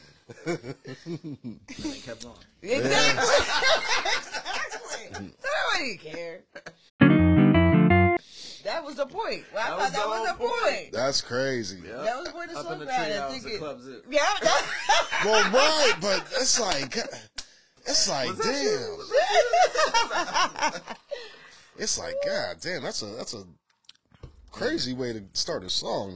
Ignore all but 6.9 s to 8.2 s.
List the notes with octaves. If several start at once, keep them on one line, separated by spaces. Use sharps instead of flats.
D3 F#3 A#3 C#4
D#4
F2
D3 G3 B3
F2 E4
D3 F3 A3
F#2 F4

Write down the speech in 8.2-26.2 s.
That was the point. Well, I That thought was that the was the point. point. That's crazy. Yep. That was where the Up in song the ran. I treehouse think at it- Club Zoo. Yeah, Well, right, but it's like, it's like, damn. It's like, god damn, that's a that's a crazy way to start a song.